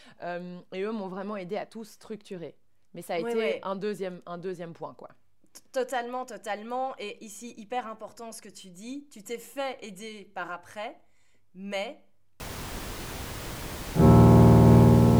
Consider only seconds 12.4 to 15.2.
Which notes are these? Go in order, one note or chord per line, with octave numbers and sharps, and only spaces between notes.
A#1 D#2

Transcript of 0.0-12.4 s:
et eux m'ont vraiment aidé à tout structurer. Mais ça a été Un, deuxième, un deuxième point, quoi. Totalement, totalement. Et ici, hyper important ce que tu dis. Tu t'es fait aider par après, mais